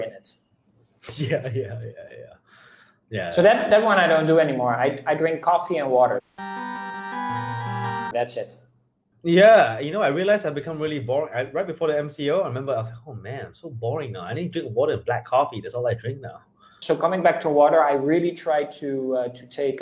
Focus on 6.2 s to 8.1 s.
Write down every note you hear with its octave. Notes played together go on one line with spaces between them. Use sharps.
G3 G5 A#5
B3
G3
G3
A#5
B3 G#5 B5
A#2
G5 A#5
A#2
G#5 B5
G3
A#3 G5 A#5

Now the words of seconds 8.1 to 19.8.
That's it. Yeah, you know, I realized I've become really boring. I, right before the MCO, I remember I was like, "Oh man, I'm so boring now. I need to drink water and black coffee. That's all I drink now." So coming back to water, I really try to uh, to take